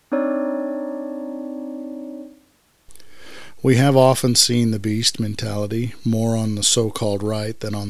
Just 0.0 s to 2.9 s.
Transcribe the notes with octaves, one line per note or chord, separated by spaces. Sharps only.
C4 D4 D#4 C#5 D5